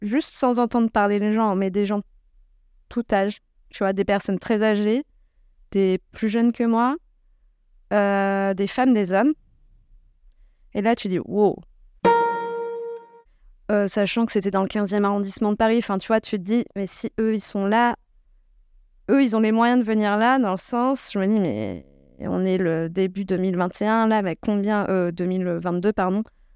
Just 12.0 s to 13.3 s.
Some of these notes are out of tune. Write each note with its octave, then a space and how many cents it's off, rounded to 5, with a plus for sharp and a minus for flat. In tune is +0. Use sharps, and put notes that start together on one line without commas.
A#4 +0